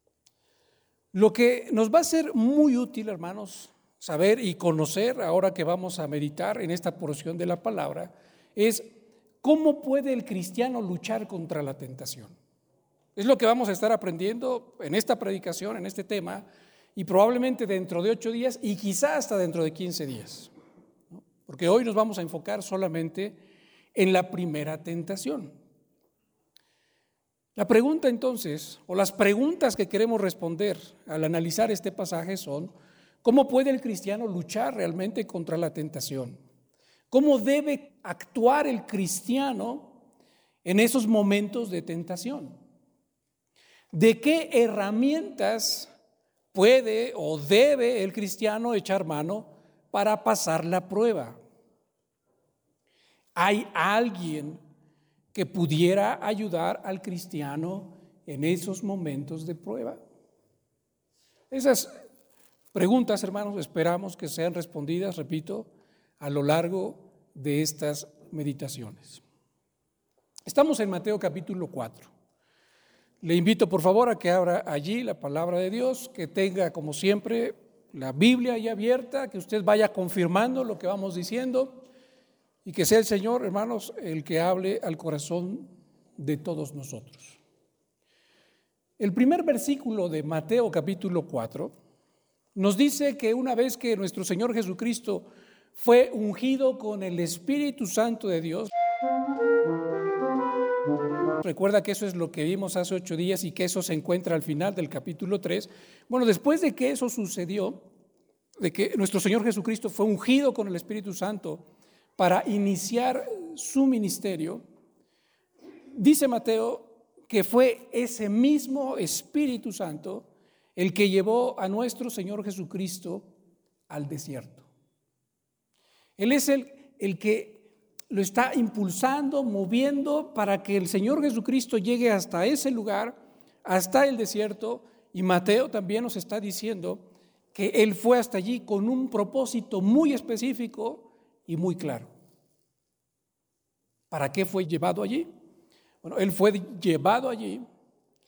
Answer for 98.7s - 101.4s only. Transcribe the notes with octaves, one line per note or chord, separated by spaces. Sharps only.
F5
C4
C#4
A#4
E3
G4
C4
B4
D3
A4
F4
D#3